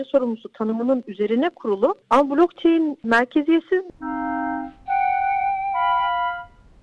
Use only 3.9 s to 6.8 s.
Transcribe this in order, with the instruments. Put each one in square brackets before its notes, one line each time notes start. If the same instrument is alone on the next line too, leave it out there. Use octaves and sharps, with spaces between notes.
[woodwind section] C4 D#4 F5
[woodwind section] F#5 [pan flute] G5
[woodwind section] F5 B5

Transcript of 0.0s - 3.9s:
sorumlusu tanımının üzerine kurulu. Ama blockchain merkeziyetsiz